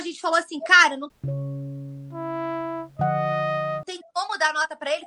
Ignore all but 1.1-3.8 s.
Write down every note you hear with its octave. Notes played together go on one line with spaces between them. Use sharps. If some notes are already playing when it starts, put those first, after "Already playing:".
C#3 C#5
E4
D3 F3 D#5 F#5